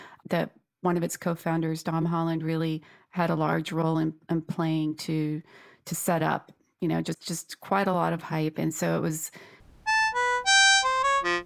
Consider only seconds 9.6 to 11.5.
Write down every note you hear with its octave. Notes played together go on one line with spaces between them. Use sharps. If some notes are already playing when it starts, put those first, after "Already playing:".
A5
B4
G5
C5
C#5
F3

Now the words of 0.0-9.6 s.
That one of its co-founders, Dom Holland, really had a large role in, in playing to to set up. You know, just just quite a lot of hype, and so it was